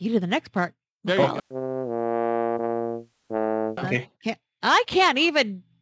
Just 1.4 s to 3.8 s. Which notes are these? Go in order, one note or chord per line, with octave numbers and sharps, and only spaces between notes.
C3
A#2
A#2
A2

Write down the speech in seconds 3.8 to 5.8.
okay. Can't, I can't even